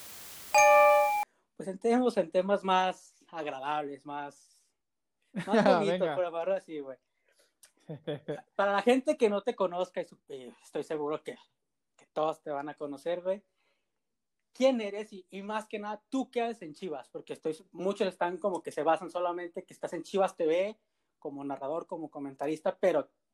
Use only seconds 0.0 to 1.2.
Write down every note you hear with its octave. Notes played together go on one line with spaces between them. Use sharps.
D5 G#5 D7